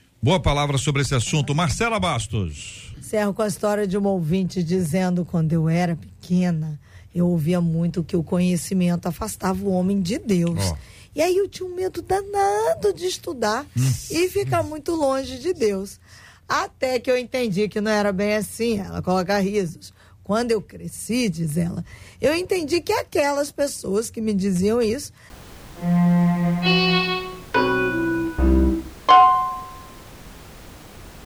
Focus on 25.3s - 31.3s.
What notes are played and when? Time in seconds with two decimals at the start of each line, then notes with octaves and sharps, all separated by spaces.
25.78 F3
26.63 F#4
27.54 B1 C4 F#4 B4 C#5
27.90 E4
28.38 C2 F3 G3 D#4 E4
29.09 F#5 C6